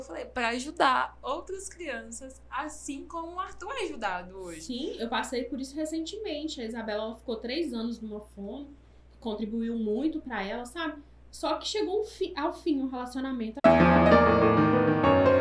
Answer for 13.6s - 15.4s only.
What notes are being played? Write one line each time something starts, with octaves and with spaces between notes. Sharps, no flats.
E2 E5
F3
E2
D#5
A#3 D5
A2
A2
D#3
B3
D#3
F#2 C#5
C5